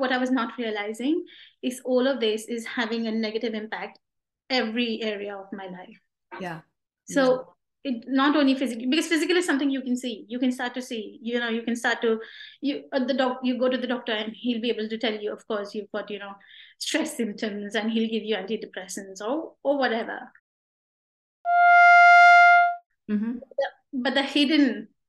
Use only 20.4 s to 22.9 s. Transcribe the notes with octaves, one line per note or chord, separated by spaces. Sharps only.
F5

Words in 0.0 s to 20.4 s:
What I was not realizing is all of this is having a negative impact every area of my life. Yeah. So it not only physically because physically is something you can see. You can start to see. You know, you can start to you at the doc you go to the doctor and he'll be able to tell you, of course, you've got, you know, stress symptoms and he'll give you antidepressants or or whatever